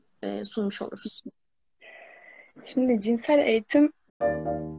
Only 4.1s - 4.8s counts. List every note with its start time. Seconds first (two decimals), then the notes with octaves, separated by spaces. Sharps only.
4.20 D#2 D5 F5
4.45 D#2 D5 F5